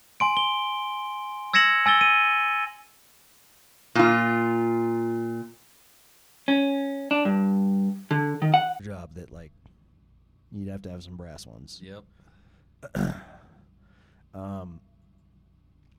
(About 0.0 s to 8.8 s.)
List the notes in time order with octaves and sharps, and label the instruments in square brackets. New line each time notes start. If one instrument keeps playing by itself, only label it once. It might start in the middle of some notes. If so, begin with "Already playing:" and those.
[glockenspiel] G#5 C6 D7
G7
E6 G#6 A#6 C#7 E7 F#7
G#5 E6 A6 G7
D#7
[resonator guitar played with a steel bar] A#2 F4
[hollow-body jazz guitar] C#4
D4
G2
D3
D#3
F#5